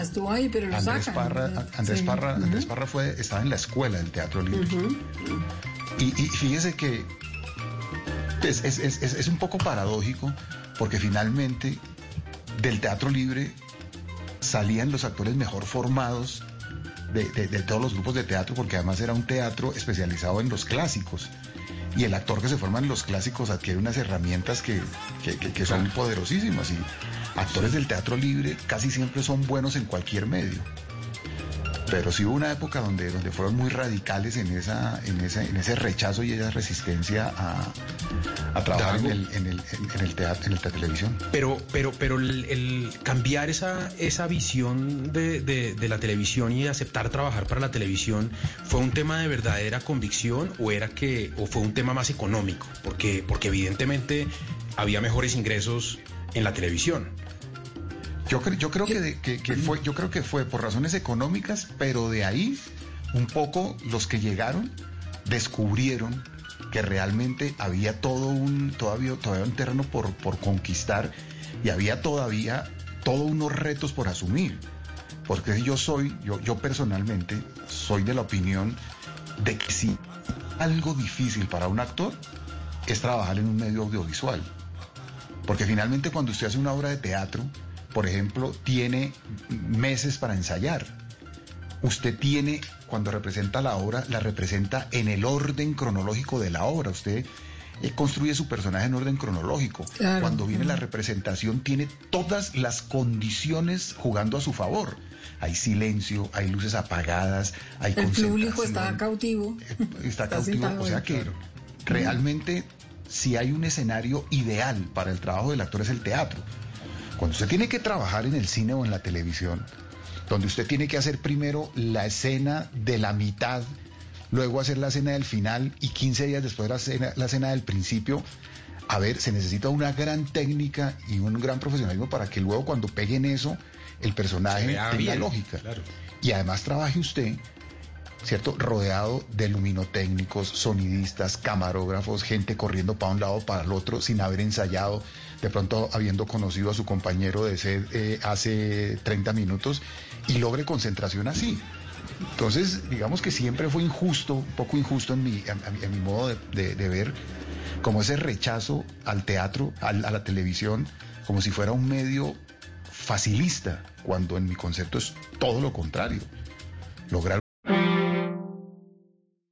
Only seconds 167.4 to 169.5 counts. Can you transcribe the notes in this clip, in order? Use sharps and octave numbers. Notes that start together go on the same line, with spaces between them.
F3 G3